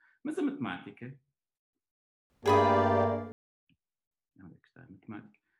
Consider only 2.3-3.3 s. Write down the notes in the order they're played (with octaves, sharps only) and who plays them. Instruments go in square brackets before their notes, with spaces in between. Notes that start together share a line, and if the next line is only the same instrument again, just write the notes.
[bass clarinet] G2 [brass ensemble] A3 A#3 [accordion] G4 D5 [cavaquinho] G#4 B5 D#6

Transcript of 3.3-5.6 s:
Onde é que está a matemática?